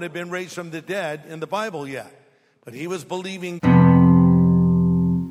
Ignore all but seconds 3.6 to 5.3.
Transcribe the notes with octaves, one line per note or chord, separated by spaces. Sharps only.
F2 C3 B3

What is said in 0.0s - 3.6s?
had been raised from the dead in the Bible yet. But he was believing